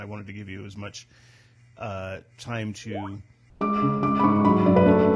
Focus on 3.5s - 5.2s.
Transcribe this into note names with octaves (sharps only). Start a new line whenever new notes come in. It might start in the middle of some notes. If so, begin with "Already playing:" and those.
G#3 D6
C#3
G#3 D6
B5
G#2 C#6
F#3 B5
F#2 D5
B4
A3 A4